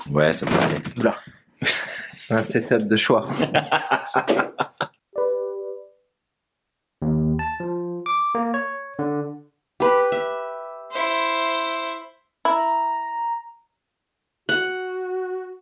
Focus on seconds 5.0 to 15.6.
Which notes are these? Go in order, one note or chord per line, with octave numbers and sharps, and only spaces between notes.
G4 B4 D5
D#2
A5
F3
D6
A#3
C#5
D3
G4 B4
E5
E4 C5
E4 A#5
F#4 F#5